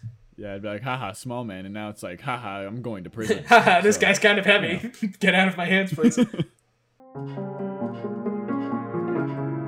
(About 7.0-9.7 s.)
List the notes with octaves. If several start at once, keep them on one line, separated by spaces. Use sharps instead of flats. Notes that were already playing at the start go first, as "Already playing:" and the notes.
Already playing: C4
C#3
G3
G3
A#2
G#3
G#3
A#2 C#4
A#2
F3
F4
C#3 E4
C#3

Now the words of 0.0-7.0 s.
Yeah, I'd be like, haha, small man, and now it's like, haha, I'm going to prison. haha, this So- guy's kind of heavy. Get out of my hands, please.